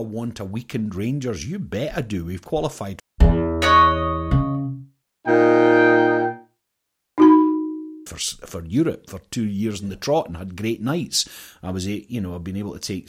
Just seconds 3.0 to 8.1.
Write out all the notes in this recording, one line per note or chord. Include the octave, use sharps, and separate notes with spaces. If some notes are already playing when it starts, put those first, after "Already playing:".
E2
C#5 D#5 F#6
C#3
A#2 D#4 G5
D#4 F#4 B5